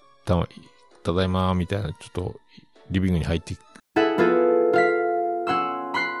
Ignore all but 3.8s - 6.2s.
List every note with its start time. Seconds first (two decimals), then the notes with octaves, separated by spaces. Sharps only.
3.96 E4 G#4 A4 E5 F#5
4.18 B3 E4 F4 G#4 A4
4.73 F4 F5 B6
5.47 C#4 F#5 C6 E6
5.94 B5 C6 F#6 C7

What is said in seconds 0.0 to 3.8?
た、ただいま、みたいな、ちょっと、リビングに入って